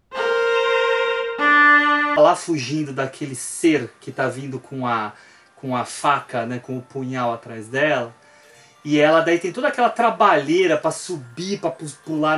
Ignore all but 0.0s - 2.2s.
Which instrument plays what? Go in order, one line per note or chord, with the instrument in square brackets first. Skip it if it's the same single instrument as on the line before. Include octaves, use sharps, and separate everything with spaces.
[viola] A#4 C5
D4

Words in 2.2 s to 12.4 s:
lá fugindo daquele ser que tá vindo com a, com a faca, né? Com o punhal atrás dela. E ela daí tem toda aquela trabalheira pra subir, pra pu- pular